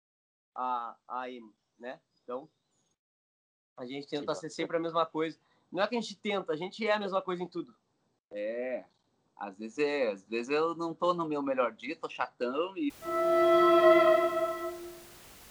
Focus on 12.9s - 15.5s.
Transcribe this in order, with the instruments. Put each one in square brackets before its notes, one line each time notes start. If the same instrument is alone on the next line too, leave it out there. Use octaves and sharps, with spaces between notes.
[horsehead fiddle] F4 E5